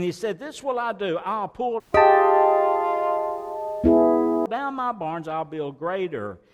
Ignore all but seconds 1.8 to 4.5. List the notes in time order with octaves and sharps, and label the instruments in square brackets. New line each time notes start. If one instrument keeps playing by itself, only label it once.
[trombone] F4 [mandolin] G4 [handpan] G#4 [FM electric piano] D#5 A5
[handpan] B3 E4 G#4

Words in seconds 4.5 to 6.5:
down my barns, I'll build greater